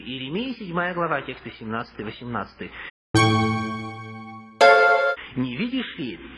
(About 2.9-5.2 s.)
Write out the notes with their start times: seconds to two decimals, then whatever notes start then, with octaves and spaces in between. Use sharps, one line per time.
3.14 A2 G5 C#6
4.61 A4 C5 C#5 F5